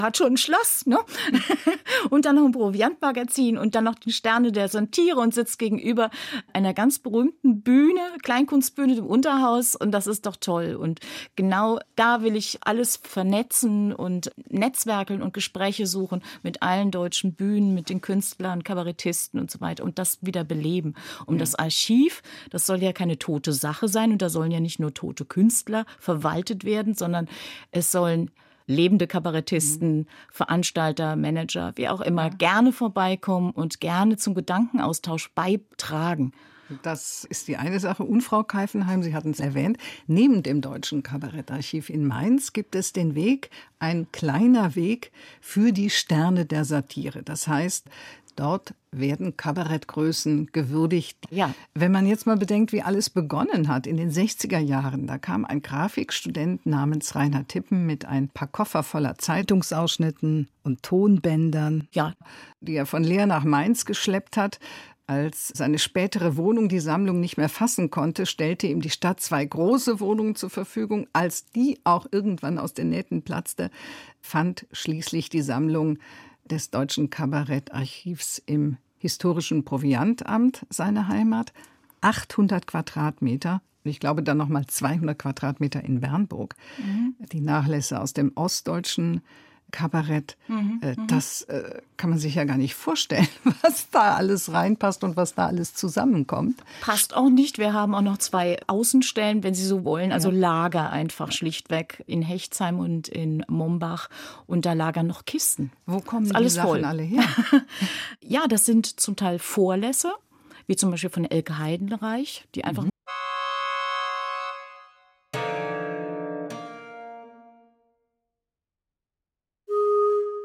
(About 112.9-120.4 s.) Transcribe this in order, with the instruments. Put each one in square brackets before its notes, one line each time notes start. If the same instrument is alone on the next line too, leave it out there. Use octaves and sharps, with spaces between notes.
[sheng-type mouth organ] C#5 F#5 C6 D#6 E6
[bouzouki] D3 E3 F3 D#4
A#3
[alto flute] G#4